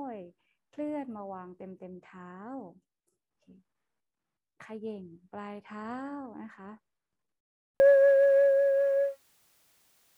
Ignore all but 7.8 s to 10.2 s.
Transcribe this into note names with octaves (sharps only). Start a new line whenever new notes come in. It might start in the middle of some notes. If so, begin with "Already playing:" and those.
Already playing: C#5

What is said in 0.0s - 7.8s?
ยๆ เคลื่อนมาวางเต็มเต็มเท้าขย่งปลายเท้านะคะ